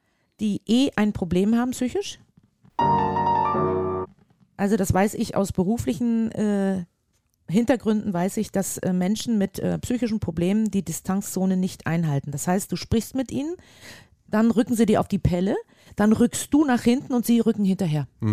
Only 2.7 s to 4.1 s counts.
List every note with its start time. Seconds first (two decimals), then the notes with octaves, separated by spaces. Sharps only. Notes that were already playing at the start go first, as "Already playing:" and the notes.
2.79 F#2 D3 G3 A#3 D4 A#5
2.98 A5
3.16 A#5
3.26 A#5
3.35 A5
3.45 D6
3.53 F#2 D#3 F#3 A3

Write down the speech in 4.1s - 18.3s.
Also das weiß ich aus beruflichen äh, Hintergründen, weiß ich, dass äh, Menschen mit äh, psychischen Problemen die Distanzzone nicht einhalten. Das heißt, du sprichst mit ihnen, dann rücken sie dir auf die Pelle, dann rückst du nach hinten und sie rücken hinterher.